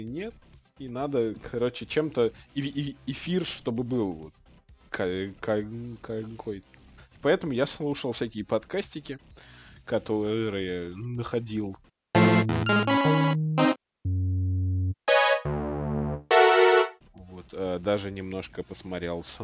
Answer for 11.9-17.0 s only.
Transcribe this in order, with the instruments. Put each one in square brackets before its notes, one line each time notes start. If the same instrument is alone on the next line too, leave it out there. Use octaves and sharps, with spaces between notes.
[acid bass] A2 [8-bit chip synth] F3 A3 C7
[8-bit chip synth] E2
G#3 F6
C#4 B5
[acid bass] D#3
[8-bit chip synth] C4 D#4
[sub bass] F#2
[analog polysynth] B4 C#5 D#5 G#5
D2
F#4 A4 A#4 E5 F#5